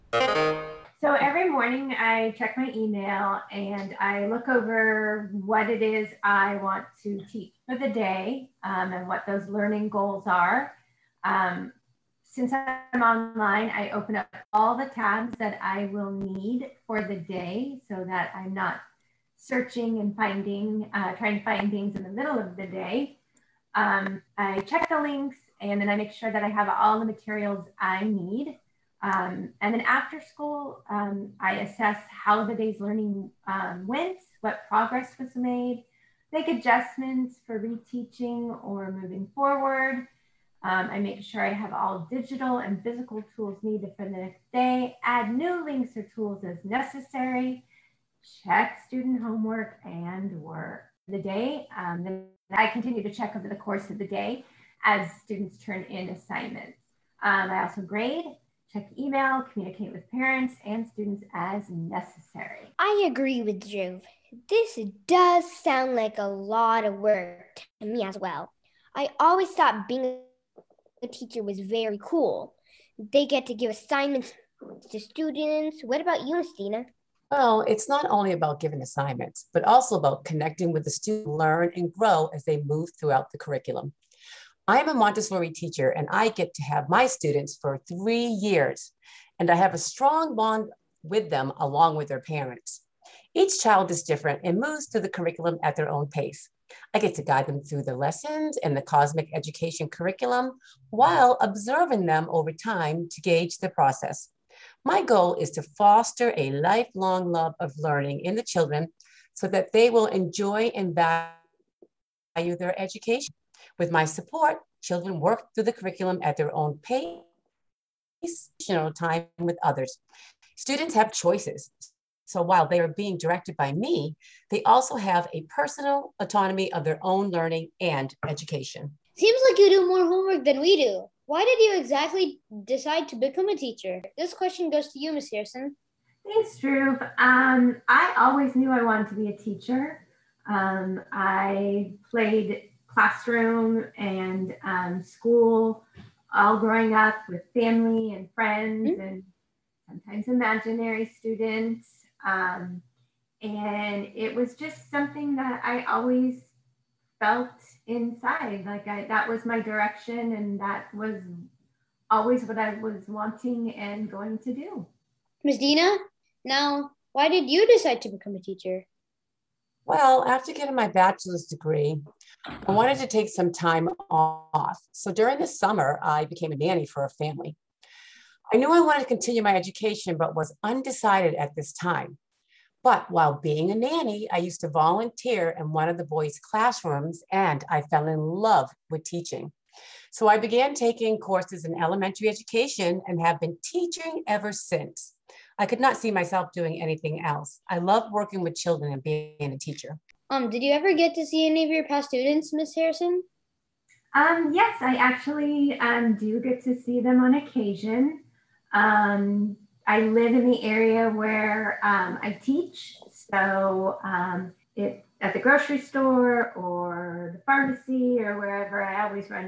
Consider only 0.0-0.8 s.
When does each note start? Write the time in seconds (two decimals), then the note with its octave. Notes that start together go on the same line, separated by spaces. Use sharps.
0.13 A#2
0.20 C4
0.28 G#3
0.35 D#3